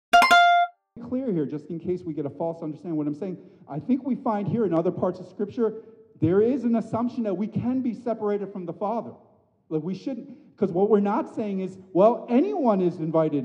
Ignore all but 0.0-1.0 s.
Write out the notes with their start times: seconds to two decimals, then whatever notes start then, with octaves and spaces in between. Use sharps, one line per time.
0.13 F5
0.22 C6
0.31 F5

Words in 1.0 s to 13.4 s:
clear here, just in case we get a false understanding of what I'm saying. I think we find here in other parts of Scripture, there is an assumption that we can be separated from the Father. Like we shouldn't, because what we're not saying is, well, anyone is invited